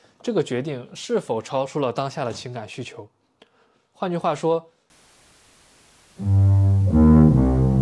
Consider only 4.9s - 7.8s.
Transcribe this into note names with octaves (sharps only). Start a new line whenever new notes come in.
G2
D#2
C2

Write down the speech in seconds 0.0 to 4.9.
这个决定是否超出了当下的情感需求。换句话说，